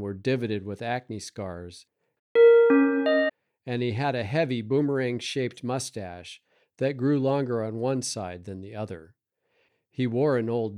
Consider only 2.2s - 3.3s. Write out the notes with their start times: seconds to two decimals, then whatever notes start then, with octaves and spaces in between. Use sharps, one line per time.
2.35 A#4
2.70 C#4
3.06 D#5